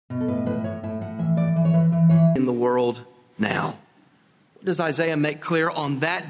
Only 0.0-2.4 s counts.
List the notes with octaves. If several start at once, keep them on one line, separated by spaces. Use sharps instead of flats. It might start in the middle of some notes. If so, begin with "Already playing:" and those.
B2
A4
A2 B4
A2 B4
A2 C#5
A2 E5
A2 F#5
E3 E5
E3 D5
E3
C#5
E3 B4
E3
E3 C#5